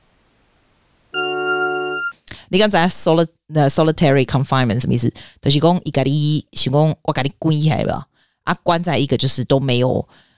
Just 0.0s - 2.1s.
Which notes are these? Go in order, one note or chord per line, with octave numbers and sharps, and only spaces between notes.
D3 F#4 F6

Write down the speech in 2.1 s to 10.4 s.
你刚才 solid solitary confinement 什么意思？就是讲一个你是讲我给你关起来吧，啊，关在一个就是都没有。